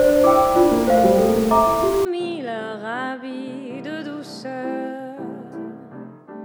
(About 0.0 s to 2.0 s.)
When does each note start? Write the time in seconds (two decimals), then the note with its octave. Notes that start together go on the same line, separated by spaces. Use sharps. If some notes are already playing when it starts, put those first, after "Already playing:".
Already playing: D4 C5
0.24 E4 G5 D6
0.55 D4 F4
0.71 A#3
0.87 A3 C5 F5
1.04 G3
1.19 A3 A4
1.29 A#3
1.35 A3
1.51 C4 E5 A#5 D6
1.66 E4
1.82 F4 G4